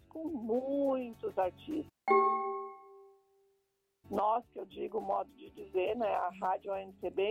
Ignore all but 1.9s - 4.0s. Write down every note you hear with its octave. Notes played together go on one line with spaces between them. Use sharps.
G4 G5